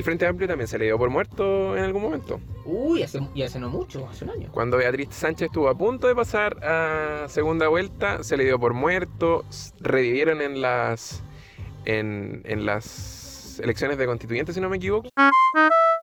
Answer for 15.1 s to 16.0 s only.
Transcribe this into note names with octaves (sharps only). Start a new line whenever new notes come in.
C#4
C6
D#4
E5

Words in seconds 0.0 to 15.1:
Frente Amplio también se le dio por muerto en algún momento. Uy, hace, y hace no mucho, hace un año. Cuando Beatriz Sánchez estuvo a punto de pasar a segunda vuelta, se le dio por muerto. Revivieron en las en, en las elecciones de constituyentes, si no me equivoco.